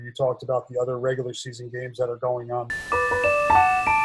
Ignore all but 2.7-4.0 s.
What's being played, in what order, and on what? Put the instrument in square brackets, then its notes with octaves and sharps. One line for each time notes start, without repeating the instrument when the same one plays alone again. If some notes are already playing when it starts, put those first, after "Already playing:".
Already playing: [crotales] A6
[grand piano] B4 [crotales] D6
[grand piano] B4
[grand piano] D5 [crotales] E7
[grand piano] A5
[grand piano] F#5 [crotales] D6
[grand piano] A5 [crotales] D7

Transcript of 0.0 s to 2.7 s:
You talked about the other regular season games that are going on